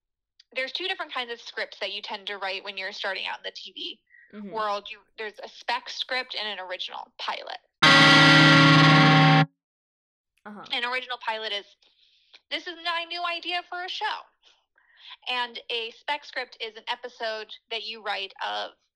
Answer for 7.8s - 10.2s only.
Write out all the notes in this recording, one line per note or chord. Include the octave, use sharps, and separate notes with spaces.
D#3 C#4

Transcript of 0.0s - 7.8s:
there's two different kinds of scripts that you tend to write when you're starting out in the TV mm-hmm. world. You there's a spec script and an original pilot.